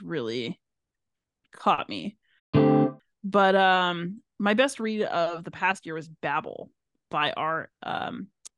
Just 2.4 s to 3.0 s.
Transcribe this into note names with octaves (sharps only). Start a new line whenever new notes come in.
D3 A3 C4 G4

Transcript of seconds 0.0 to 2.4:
really caught me.